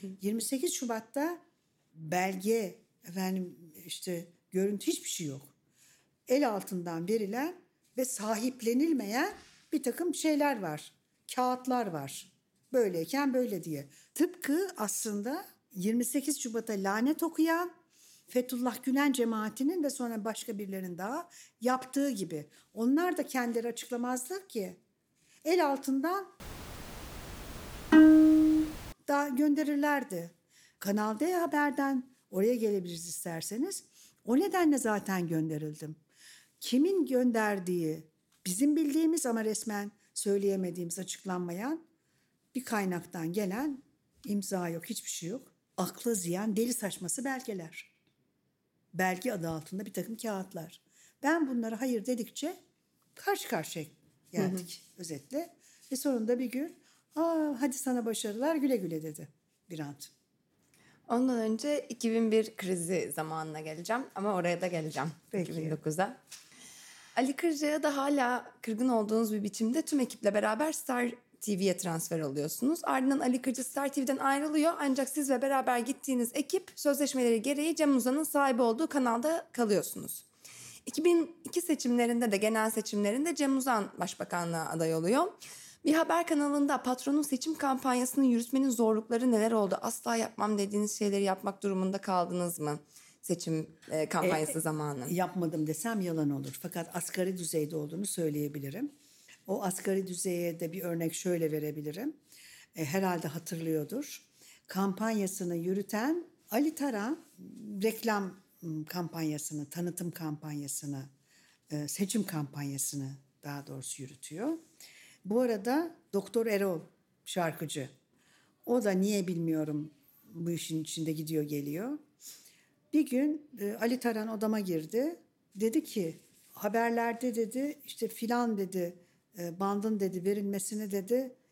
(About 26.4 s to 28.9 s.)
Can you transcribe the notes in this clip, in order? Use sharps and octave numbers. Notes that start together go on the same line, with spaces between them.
D#4